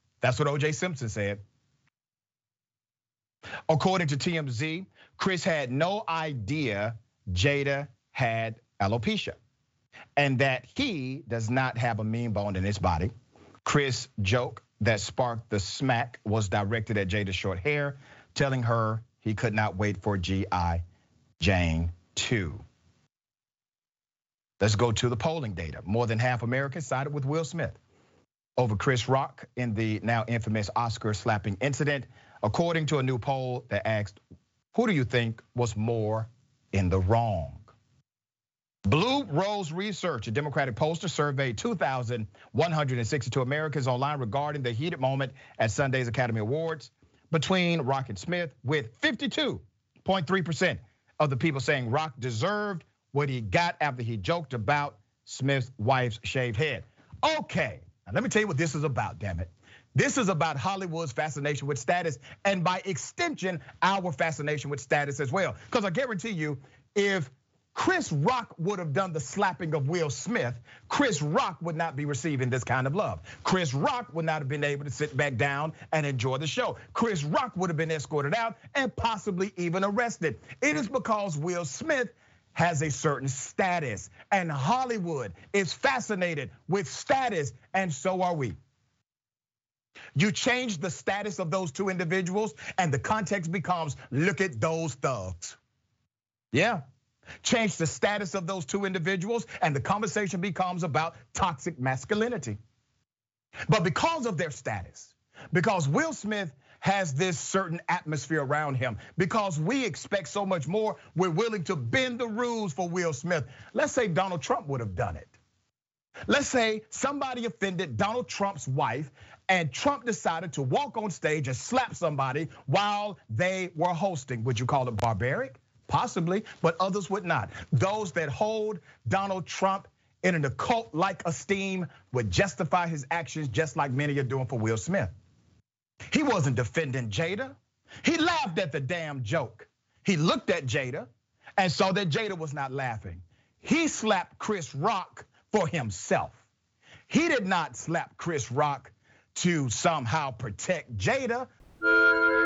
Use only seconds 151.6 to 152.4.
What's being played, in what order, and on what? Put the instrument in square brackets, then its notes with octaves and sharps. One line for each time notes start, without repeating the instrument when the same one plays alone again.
[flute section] E4 A4 C5 F6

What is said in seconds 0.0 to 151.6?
that's what OJ Simpson said. According to TMZ, Chris had no idea Jada had alopecia and that he does not have a mean bone in his body. Chris' joke that sparked the smack was directed at Jada's short hair, telling her he could not wait for G.I. Jane 2. Let's go to the polling data. More than half Americans sided with Will Smith over Chris Rock in the now infamous Oscar slapping incident, according to a new poll that asked, who do you think was more in the wrong? Blue Rose Research, a Democratic pollster, surveyed 2,162 Americans online regarding the heated moment at Sunday's Academy Awards between Rock and Smith, with 52.3% of the people saying Rock deserved what he got after he joked about Smith's wife's shaved head. Okay, let me tell you what this is about, damn it. This is about Hollywood's fascination with status, and by extension, our fascination with status as well. Because I guarantee you, if Chris Rock would have done the slapping of Will Smith, Chris Rock would not be receiving this kind of love. Chris Rock would not have been able to sit back down and enjoy the show. Chris Rock would have been escorted out and possibly even arrested. It is because Will Smith has a certain status, and Hollywood is fascinated with status, and so are we. You change the status of those two individuals, and the context becomes look at those thugs. Yeah. Change the status of those two individuals, and the conversation becomes about toxic masculinity. But because of their status, because Will Smith has this certain atmosphere around him, because we expect so much more, we're willing to bend the rules for Will Smith. Let's say Donald Trump would have done it. Let's say somebody offended Donald Trump's wife and Trump decided to walk on stage and slap somebody while they were hosting. Would you call it barbaric? Possibly, but others would not. Those that hold Donald Trump in an occult like esteem would justify his actions just like many are doing for Will Smith. He wasn't defending Jada. He laughed at the damn joke. He looked at Jada and saw that Jada was not laughing. He slapped Chris Rock for himself. He did not slap Chris Rock to somehow protect Jada.